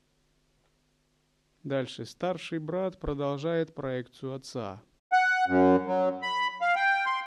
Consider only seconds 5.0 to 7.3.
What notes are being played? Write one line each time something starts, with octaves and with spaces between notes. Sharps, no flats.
F#5
F#2
F#3
B5
F5
G5
C6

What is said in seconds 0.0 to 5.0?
Дальше. Старший брат продолжает проекцию отца.